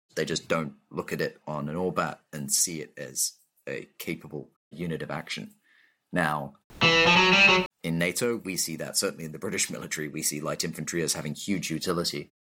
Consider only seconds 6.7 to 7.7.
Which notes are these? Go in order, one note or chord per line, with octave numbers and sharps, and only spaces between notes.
E3
F3
F#3
G3
F#3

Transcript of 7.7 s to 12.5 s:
In NATO, we see that. Certainly in the British military, we see light infantry as having huge utility.